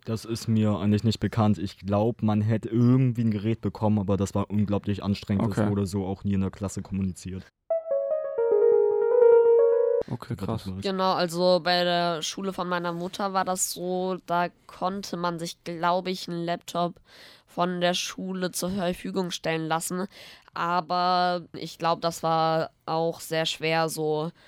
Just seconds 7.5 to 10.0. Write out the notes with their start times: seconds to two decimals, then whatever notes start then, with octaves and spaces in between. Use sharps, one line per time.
7.70 E5
7.91 C#5
8.11 D#5
8.24 C#5
8.38 A#4
8.51 G#4
8.61 A#4
8.72 G#4
8.91 G#4
9.02 A#4
9.11 B4
9.22 A#4
9.32 A#4
9.45 A#4
9.59 C#5
9.72 B4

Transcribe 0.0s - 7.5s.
Das ist mir eigentlich nicht bekannt. Ich glaube, man hätte irgendwie ein Gerät bekommen, aber das war unglaublich anstrengend. Okay. Das wurde so auch nie in der Klasse kommuniziert.